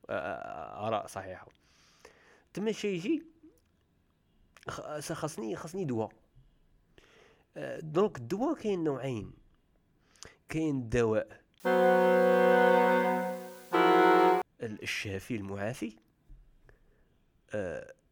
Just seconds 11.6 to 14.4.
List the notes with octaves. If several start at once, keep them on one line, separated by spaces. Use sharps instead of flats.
F#3 B3 C5
F3 F#3 E4 F#4 G#4 A#4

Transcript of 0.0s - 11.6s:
آه، آه، آراء صحيحة. تما شي يجي خاصني خاصني دواء آه، donc الدواء كاين نوعين. كاين الدواء